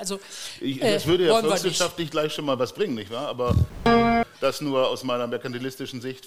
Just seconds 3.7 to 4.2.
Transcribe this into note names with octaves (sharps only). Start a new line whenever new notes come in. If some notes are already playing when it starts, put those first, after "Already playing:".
A#3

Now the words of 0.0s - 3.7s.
Also, ich, das äh, würde ja volkswirtschaftlich gleich schon mal was bringen, nicht wahr? Aber